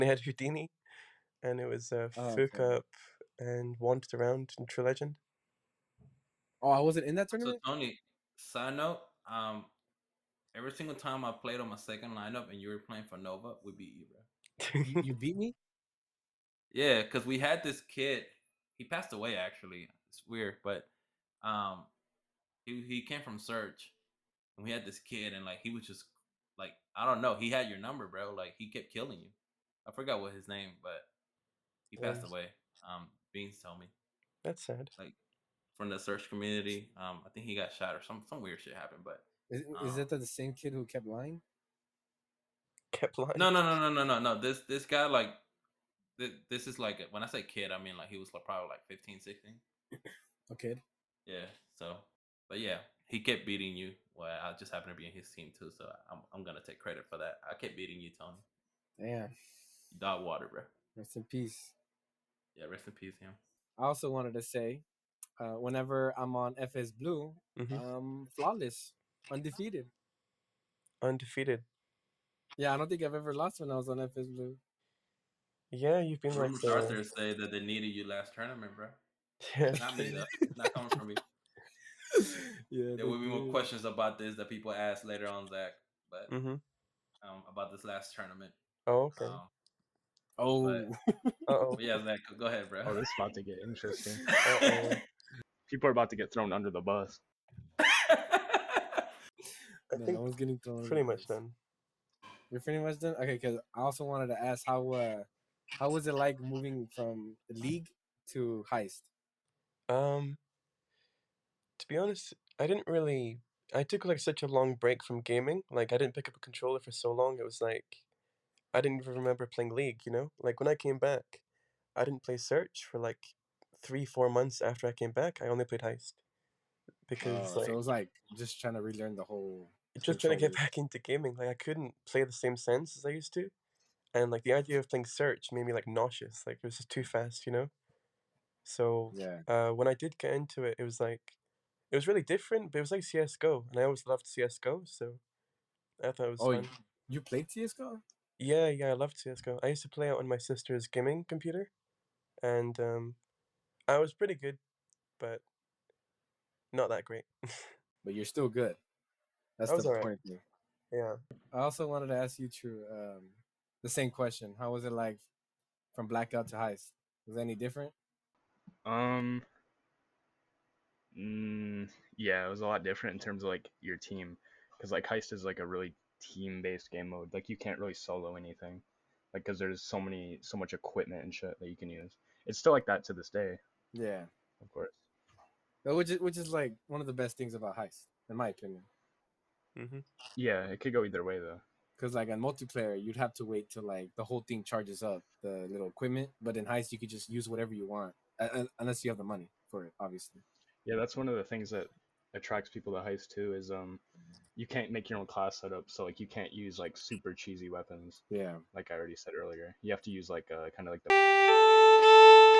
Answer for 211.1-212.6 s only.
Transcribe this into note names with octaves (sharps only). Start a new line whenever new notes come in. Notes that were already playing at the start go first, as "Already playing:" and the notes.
Already playing: G4
A4
A4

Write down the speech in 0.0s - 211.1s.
they had Houdini, and it was uh, Oh, Fook okay. Up and Wanted Around and True Legend. Oh, I wasn't in that tournament. So tournament? Tony, side note, um, every single time I played on my second lineup and you were playing for Nova, we beat you, bro. you, you beat me? Yeah, because we had this kid. He passed away actually. It's weird, but um, he he came from Search, and we had this kid, and like he was just like I don't know. He had your number, bro. Like he kept killing you. I forgot what his name, but he passed Yeah. away. Um, Beans told me That's sad. like from the search community. Um, I think he got shot or some some weird shit happened. But Is, is Um, that the same kid who kept lying? Kept lying. no, no, no, no, no, no, no. This this guy like thi- this is like when I say kid, I mean like he was like probably like 15, 16. A kid. Yeah. So, but yeah, he kept beating you. Well, I just happened to be in his team too, so I'm I'm gonna take credit for that. I kept beating you, Tony. Damn. Dog water, bro. Rest in peace. Yeah, rest in peace, him. I also wanted to say, uh, whenever I'm on FS Blue, Mhm. um, flawless, undefeated. Undefeated. Yeah, I don't think I've ever lost when I was on FS Blue. Yeah, you've been like Bruce the. Arthur said that they needed you last tournament, bro. Yeah. Not me though. Not coming from me. yeah, There will be more questions about this that people ask later on, Zach. But Mm-hmm. um, about this last tournament. Oh, okay. Um, Oh, Uh-oh. but yeah, Zach, go ahead, bro. Oh, this is about to get interesting. People are about to get thrown under the bus. I no, think no one's getting thrown. pretty much done. You're pretty much done. Okay, because I also wanted to ask how uh, how was it like moving from the league to heist? Um, to be honest, I didn't really. I took like such a long break from gaming. Like I didn't pick up a controller for so long. It was like I didn't even remember playing League. You know, like when I came back, I didn't play Search for like three, four months after I came back. I only played Heist because Oh, like so it was like just trying to relearn the whole. just trying to get back into gaming. Like I couldn't play the same sense as I used to, and like the idea of playing Search made me like nauseous. Like it was just too fast, you know. So Yeah. uh, when I did get into it, it was like it was really different, but it was like CS:GO, and I always loved CS:GO, so I thought it was Oh, fun. you, you played CS:GO? Yeah, yeah, I loved CS:GO. I used to play it on my sister's gaming computer, and um, I was pretty good, but not that great. But you're still good. That's the point. Yeah. I also wanted to ask you, True, um, the same question. How was it like from blackout to heist? Was any different? Um. Mm, yeah, it was a lot different in terms of like your team, because like heist is like a really team-based game mode. Like you can't really solo anything, like because there's so many, so much equipment and shit that you can use. It's still like that to this day, Yeah. of course. But Which is which is like one of the best things about heist, in my opinion. hmm Yeah, it could go either way though. Because like on multiplayer, you'd have to wait till like the whole thing charges up the little equipment. But in heist, you could just use whatever you want, uh, uh, unless you have the money for it, obviously. Yeah, that's one of the things that attracts people to heist too. Is um, you can't make your own class setup, so like you can't use like super cheesy weapons. Yeah. Like I already said earlier, you have to use like uh, kind of like the